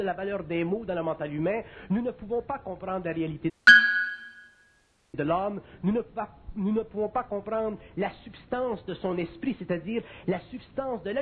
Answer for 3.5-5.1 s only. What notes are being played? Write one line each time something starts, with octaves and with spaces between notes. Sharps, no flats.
F#6 G#6 G7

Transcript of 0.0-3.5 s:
la valeur des mots dans le mental humain, nous ne pouvons pas comprendre la réalité